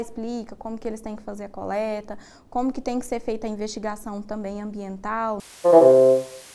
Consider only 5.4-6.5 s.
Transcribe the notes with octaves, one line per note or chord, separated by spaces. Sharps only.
F3
E3
C3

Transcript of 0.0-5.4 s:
explica como que eles têm que fazer a coleta, como que tem que ser feita a investigação também ambiental,